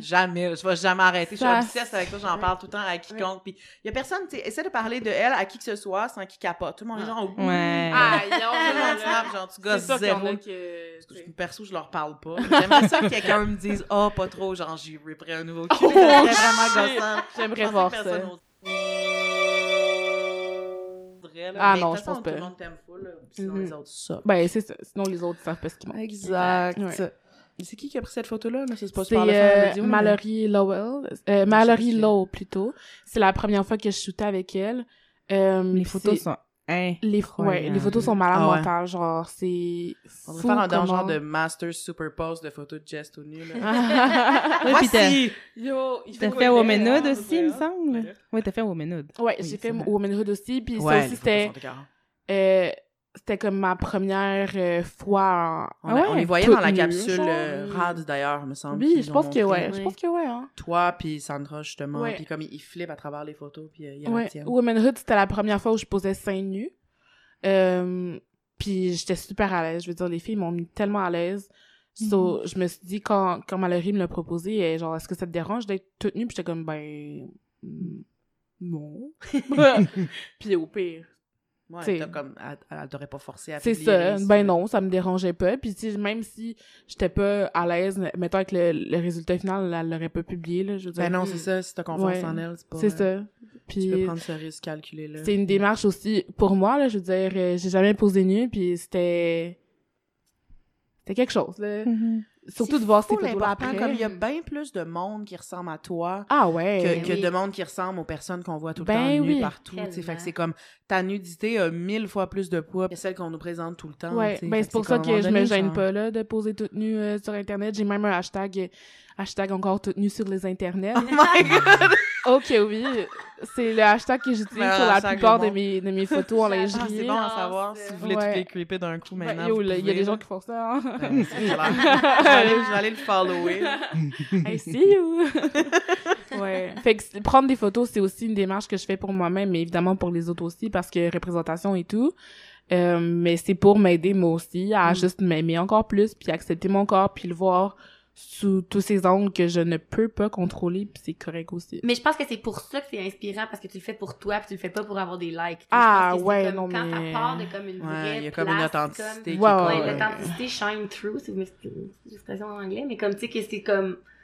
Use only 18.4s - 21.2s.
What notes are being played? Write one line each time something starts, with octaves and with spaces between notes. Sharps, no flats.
F#3 D5 E5 D6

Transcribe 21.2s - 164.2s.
Ah Mais non, je pense pas. Tout le monde t'aime full, là. Sinon, les autres, ça. Ben, c'est ça. Sinon, les autres savent pas ce qu'ils manquent. Exact. Ouais. C'est qui qui a pris cette photo-là? là? C'est euh, Mallory Lowell. Euh, Mallory Lowe, plutôt. C'est la première fois que je shootais avec elle. Euh, Les photos sont Les, ouais, les photos sont malades Ah ouais. genre, c'est On va faire un comment- genre de master superpose de photos de Jess tout nu, là. Ouais, puis Voici! Yo, il T'as fait Womanhood aussi, il me Ouais. semble. Oui, t'as fait Womanhood. Ouais, Oui, j'ai fait. Womanhood aussi, puis Ouais, ça aussi, c'était, euh, c'était comme ma première euh, fois en... On, a- Ah on ouais? les voyait dans la nue, capsule euh, RAD, d'ailleurs, me semble. Oui, je pense que ouais, je Oui. pense que ouais, hein. Toi puis Sandra, justement. Ouais. Puis comme ils, ils flippent à travers les photos, puis euh, il y a Ouais, la tienne. Womanhood, c'était la première fois où je posais seins nus. Euh, puis j'étais super à l'aise. Je veux dire, les filles m'ont mis tellement à l'aise. So, je me suis dit, quand, quand Mallory me l'a proposé, elle genre, est-ce que ça te dérange d'être toute nue? Puis j'étais comme, ben, mm, non. puis au pire, Ouais, t'sais. comme, elle, elle t'aurait pas forcé à c'est publier ça. Ben non, ça me dérangeait pas. Puis tu même si j'étais pas à l'aise, mettons avec le, le résultat final, elle l'aurait pas publié, là, je veux dire. Ben non, c'est ça, si t'as confiance Ouais. en elle, c'est pas... C'est euh, ça. Tu peux Puis prendre ce risque calculé-là. c'est une démarche aussi pour moi là je veux dire euh, j'ai jamais posé nu puis c'était c'était quelque chose là surtout de voir ces Faut photos là l'important, après comme il y a bien plus de monde qui ressemble à toi ah ouais que, que oui. de monde qui ressemble aux personnes qu'on voit tout le Ben temps nues oui. partout. Fait que c'est comme ta nudité a mille fois plus de poids que celle qu'on nous présente tout le temps. ouais ben c'est pour ça que je me gêne genre- pas là de poser toute nue euh, sur internet j'ai même un hashtag hashtag encore toute nue sur les internets Oh my god! ok oui c'est le hashtag que j'utilise Ben, sur la plupart de mes de mes photos en Ah, lingerie c'est bon à savoir si vous voulez Ouais. toutes les creeper d'un coup Ben, maintenant. il y a des gens qui font ça hein. Clair. je, vais aller, je vais aller le follower. I see you. ouais. Fait que prendre des photos, c'est aussi une démarche que je fais pour moi-même, mais évidemment pour les autres aussi, parce que représentation et tout. Euh, mais c'est pour m'aider moi aussi à Mm. juste m'aimer encore plus, puis accepter mon corps, puis le voir sous tous ces angles que je ne peux pas contrôler, puis c'est correct aussi. Mais je pense que c'est pour ça que c'est inspirant parce que tu le fais pour toi puis tu le fais pas pour avoir des likes. Ah, je pense que c'est ouais, comme non, quand mais- ça part de comme une vraie il y a comme place, une authenticité Ouais, Ouais, ouais. l'authenticité shine through, c'est une expression en anglais, mais comme tu sais que c'est comme